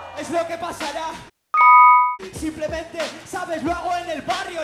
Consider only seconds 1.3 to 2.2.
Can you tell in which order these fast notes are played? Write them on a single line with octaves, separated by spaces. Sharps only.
D#6 C#7 B5